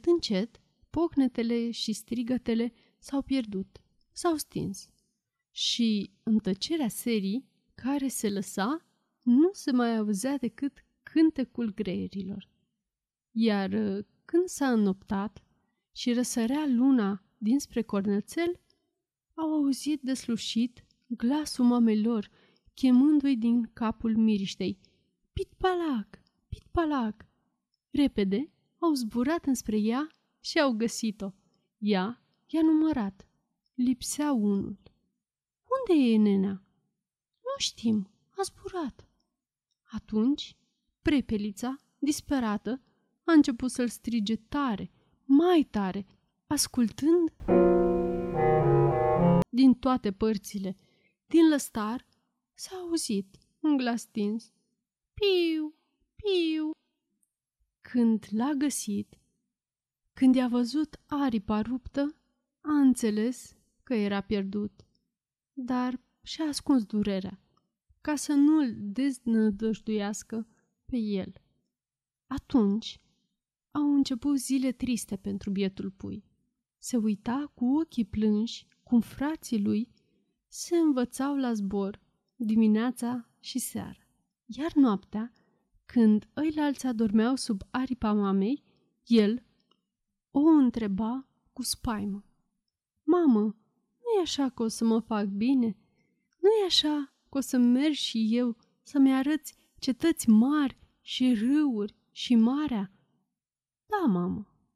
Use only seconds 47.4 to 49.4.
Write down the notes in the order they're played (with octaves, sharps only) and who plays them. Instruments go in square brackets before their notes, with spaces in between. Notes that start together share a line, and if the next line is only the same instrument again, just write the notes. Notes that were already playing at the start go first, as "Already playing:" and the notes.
[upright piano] F#3 B3 F4
[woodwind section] B2 D#3
A#2 C#3
B2 D#3
C#3 F3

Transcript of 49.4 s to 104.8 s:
din toate părțile. Din lăstar s-a auzit un glas stins. Piu, piu. Când l-a găsit, când i-a văzut aripa ruptă, a înțeles că era pierdut, dar și-a ascuns durerea, ca să nu-l deznădăjduiască pe el. Atunci au început zile triste pentru bietul pui. Se uita cu ochii plânși cum frații lui se învățau la zbor dimineața și seara. Iar noaptea, când ăilalți adormeau sub aripa mamei, el o întreba cu spaimă. Mamă, nu e așa că o să mă fac bine? nu e așa că o să mergi și eu să-mi arăți cetăți mari și râuri și marea? Da, mamă,